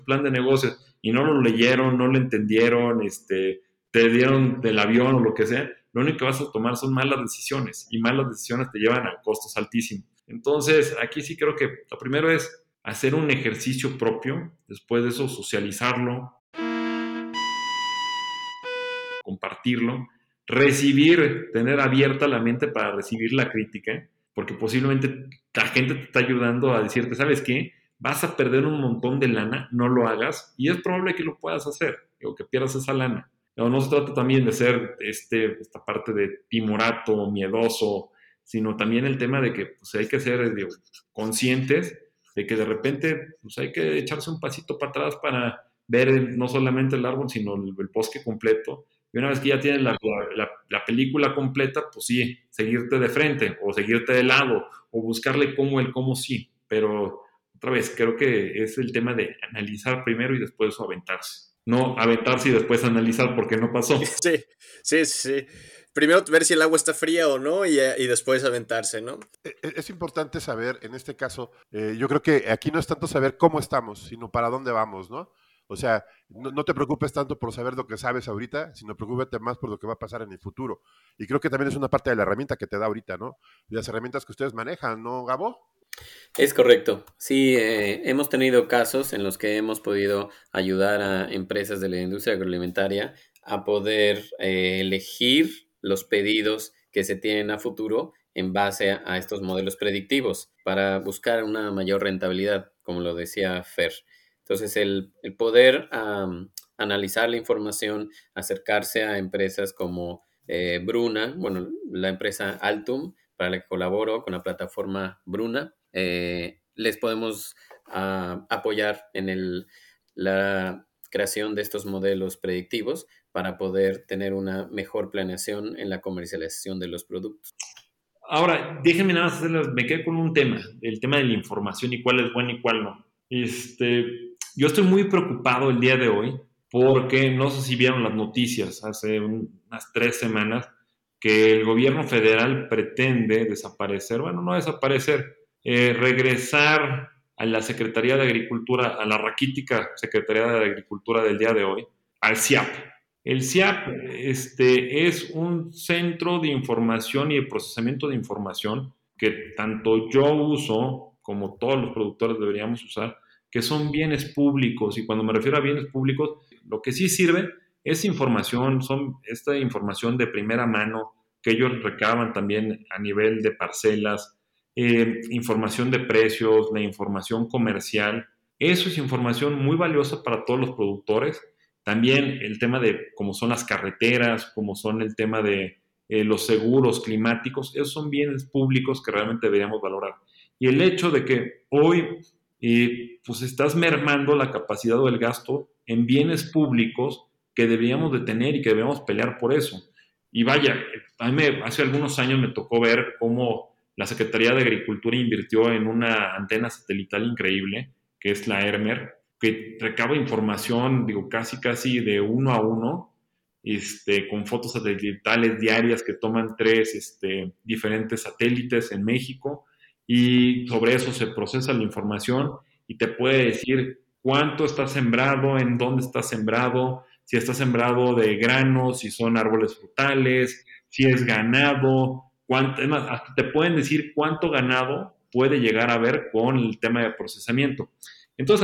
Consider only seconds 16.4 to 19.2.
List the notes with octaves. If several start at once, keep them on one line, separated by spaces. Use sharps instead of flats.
A#3 E4
B5
B4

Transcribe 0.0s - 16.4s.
plan de negocios, y no lo leyeron, no lo entendieron, este, te dieron del avión o lo que sea, lo único que vas a tomar son malas decisiones y malas decisiones te llevan a costos altísimos. Entonces, aquí sí creo que lo primero es hacer un ejercicio propio, después de eso socializarlo,